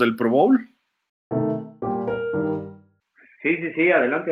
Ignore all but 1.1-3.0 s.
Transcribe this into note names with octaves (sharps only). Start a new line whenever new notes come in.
C3 D#3 A3
A#2 G3 G4
A#4
G2 D#3 G3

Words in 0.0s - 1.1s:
del Pro Bowl?